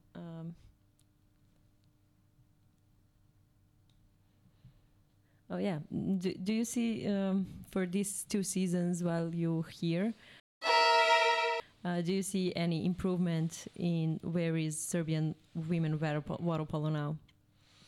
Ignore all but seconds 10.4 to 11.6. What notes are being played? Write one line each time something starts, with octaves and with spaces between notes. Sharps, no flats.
A#4 E5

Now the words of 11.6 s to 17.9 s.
Uh, do you see any improvement in where is Serbian women water polo now?